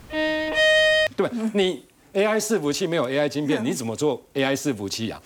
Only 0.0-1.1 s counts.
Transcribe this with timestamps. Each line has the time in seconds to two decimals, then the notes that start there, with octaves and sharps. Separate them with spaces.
0.11 D#4
0.53 D#5